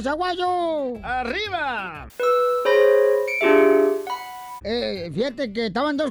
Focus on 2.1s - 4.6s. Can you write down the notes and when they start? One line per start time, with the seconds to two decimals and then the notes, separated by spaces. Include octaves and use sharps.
2.20 B4 E6
2.65 G#4 C5 C#5 B5 A#6
3.28 C#7 D7
3.41 D4 F4 G4 G#4 E5
4.07 F#5 B5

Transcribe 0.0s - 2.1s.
Zaguayo. ¡Arriba!